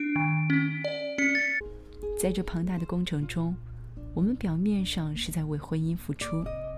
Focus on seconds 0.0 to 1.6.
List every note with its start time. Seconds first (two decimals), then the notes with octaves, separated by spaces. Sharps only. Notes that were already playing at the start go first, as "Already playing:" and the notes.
Already playing: D4 D7
0.16 D#3
0.50 C#4
0.84 D5
1.18 C#4 C#7
1.35 A6